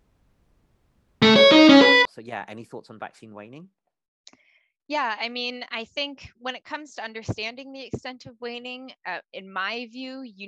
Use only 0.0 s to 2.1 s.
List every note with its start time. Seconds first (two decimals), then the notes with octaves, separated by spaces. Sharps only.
1.22 A3
1.36 C#5
1.52 D#4
1.69 C#4
1.81 B4